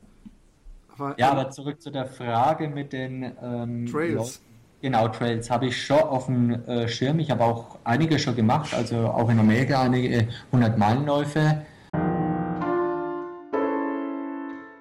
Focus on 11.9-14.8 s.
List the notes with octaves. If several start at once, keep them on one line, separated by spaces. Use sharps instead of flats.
B1 E2 D#3 F3
D4 F4
C#4 E4 G#4 A4 B4 C5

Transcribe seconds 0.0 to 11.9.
Aber, ja, aber zurück zu der Frage mit den ähm, Trails. Genau, Trails habe ich schon auf dem äh, Schirm. Ich habe auch einige schon gemacht, also auch in Amerika einige 100-Meilen-Läufe.